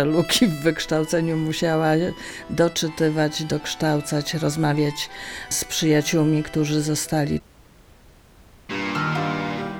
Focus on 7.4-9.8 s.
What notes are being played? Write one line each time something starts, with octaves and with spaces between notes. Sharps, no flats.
G2 A#2
D#3 G5 A5 E6 F6
G2 F4 B5 C6 G6
G3 E4 G4